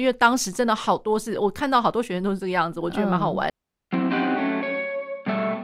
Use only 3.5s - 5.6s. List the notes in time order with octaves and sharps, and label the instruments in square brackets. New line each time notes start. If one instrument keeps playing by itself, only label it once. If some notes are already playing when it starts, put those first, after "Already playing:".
[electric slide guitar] F#3 C4 E4
C4 C#4 D#4 G4 F#5 G5
F#3 A3 C#4
C#5
B2 G3 A3 E5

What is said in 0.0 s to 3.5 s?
因为当时真的好多是我看到好多学生都是这个样子，我觉得蛮好玩。